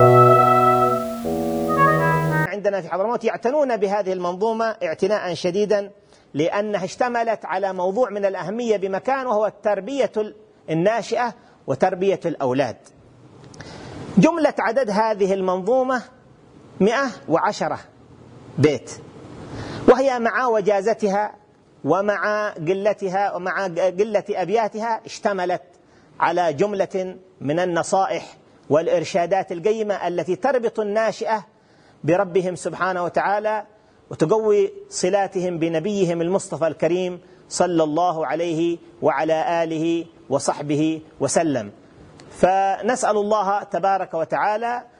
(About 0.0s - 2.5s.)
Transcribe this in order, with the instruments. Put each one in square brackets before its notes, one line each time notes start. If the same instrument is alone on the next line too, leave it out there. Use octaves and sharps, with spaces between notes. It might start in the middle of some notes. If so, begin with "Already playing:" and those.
Already playing: [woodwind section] B2 E5
B2
A#3
E2
D#3 D#5
C#5
D#5
E4
E2
D#4